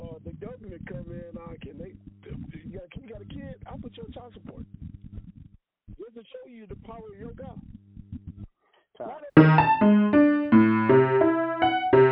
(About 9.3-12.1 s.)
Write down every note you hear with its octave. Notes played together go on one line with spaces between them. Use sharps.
D#3
A5
G#3
D4
A2
C3
E4
F#5
C3